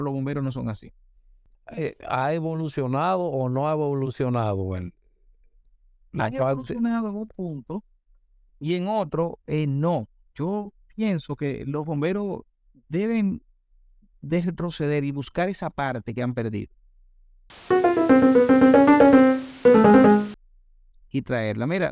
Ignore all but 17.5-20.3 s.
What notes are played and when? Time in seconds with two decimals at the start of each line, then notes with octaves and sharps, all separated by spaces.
17.70 F#4
17.84 F4
17.97 E4
18.09 C4
18.22 C4
18.35 B3
18.49 C4
18.61 C4
18.74 C#4
18.87 D4
19.00 C#4
19.13 C4
19.65 B3
19.74 A3
19.84 G#3
19.94 C4
20.04 G#3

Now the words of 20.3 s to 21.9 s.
y traerla. Mira,